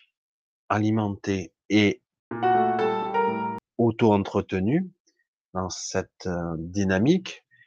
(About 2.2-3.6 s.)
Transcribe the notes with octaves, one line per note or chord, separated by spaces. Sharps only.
A#2
F#4 F#5
A3
G3 A4 A5
G3
A#4 A#5
A2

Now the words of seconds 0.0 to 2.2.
alimenté et